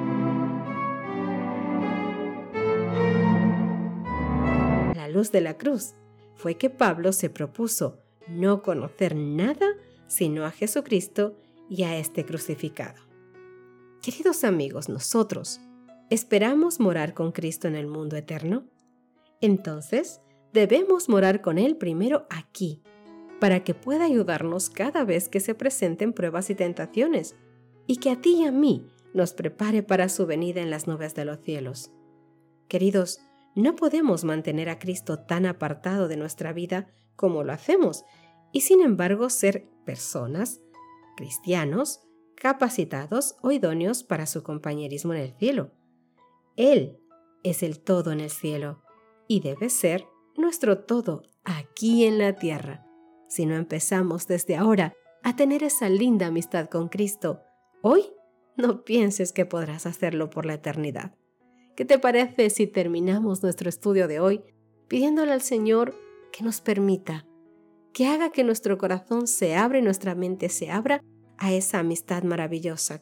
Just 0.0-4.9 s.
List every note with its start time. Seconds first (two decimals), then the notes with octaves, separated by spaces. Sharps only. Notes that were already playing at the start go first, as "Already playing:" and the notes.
Already playing: C3 E3 G#3 C4 E4
0.65 C#5
1.03 A2 F#3 B3 D4 G4
1.79 G#4
2.53 A2 F3 A3 A4
2.92 A#4
4.05 D2 C3 D#3 F#3 B3 B4
4.44 E5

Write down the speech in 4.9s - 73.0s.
la luz de la cruz, fue que Pablo se propuso no conocer nada sino a Jesucristo y a este crucificado. Queridos amigos, nosotros, ¿esperamos morar con Cristo en el mundo eterno? Entonces, debemos morar con Él primero aquí, para que pueda ayudarnos cada vez que se presenten pruebas y tentaciones, y que a ti y a mí nos prepare para su venida en las nubes de los cielos. Queridos, no podemos mantener a Cristo tan apartado de nuestra vida como lo hacemos, y sin embargo ser personas, cristianos, capacitados o idóneos para su compañerismo en el cielo. Él es el todo en el cielo y debe ser nuestro todo aquí en la tierra. Si no empezamos desde ahora a tener esa linda amistad con Cristo, hoy no pienses que podrás hacerlo por la eternidad. ¿Qué te parece si terminamos nuestro estudio de hoy pidiéndole al Señor que nos permita que haga que nuestro corazón se abra y nuestra mente se abra a esa amistad maravillosa